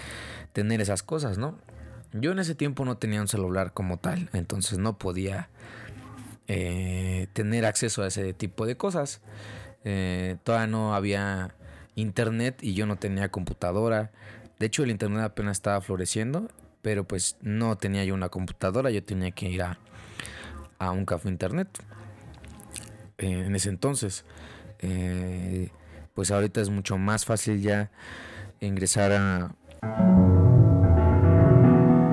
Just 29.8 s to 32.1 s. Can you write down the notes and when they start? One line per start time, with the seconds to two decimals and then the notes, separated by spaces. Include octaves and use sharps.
29.82 A2
29.97 A2 F#3
30.08 B2
30.17 F#2
30.26 C#3
30.34 E3
30.45 B2
30.58 A2
30.71 F#2
30.83 E2 A2
30.97 B2
31.10 F#2 C#3
31.23 E3
31.38 A2 F#3
31.45 C#3
31.50 B2
31.63 E3 B3
31.90 B3